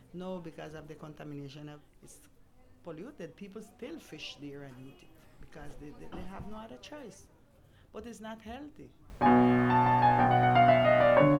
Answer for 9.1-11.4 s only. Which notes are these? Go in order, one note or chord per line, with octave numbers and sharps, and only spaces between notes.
B1 B2 G#5
A5
A5
G#5
B1 G5
B2
F#5
F#5
F5
E5
D#5
D5
D3 C#5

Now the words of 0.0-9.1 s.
No, because of the contamination of it's polluted. People still fish there and eat it because they, they, they have no other choice. But it's not healthy